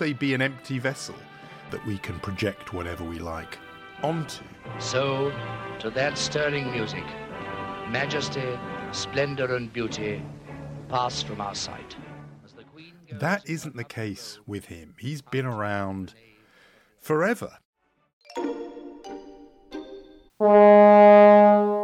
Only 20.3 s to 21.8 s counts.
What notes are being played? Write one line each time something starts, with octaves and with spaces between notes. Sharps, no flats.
G#3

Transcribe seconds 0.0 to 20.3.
they be an empty vessel that we can project whatever we like onto. So, to that stirring music, majesty, splendor, and beauty pass from our sight. As the Queen That isn't the case with him. He's been around forever.